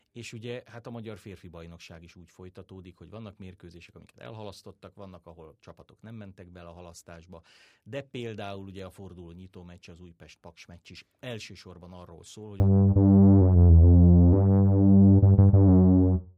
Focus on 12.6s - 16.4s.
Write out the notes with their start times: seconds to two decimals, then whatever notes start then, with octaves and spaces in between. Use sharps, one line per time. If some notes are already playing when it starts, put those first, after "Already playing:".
Already playing: G2
12.96 G2
13.41 F#2
13.55 F2
13.69 E2
13.83 F2
14.33 G2
15.22 G2
15.38 G2
15.53 G2
15.68 F#2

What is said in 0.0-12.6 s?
és ugye hát a magyar férfi bajnokság is úgy folytatódik, hogy vannak mérkőzések, amiket elhalasztottak, vannak, ahol csapatok nem mentek bele a halasztásba, de például ugye a forduló nyitó meccs, az Újpest-Paks meccs is elsősorban arról szól, hogy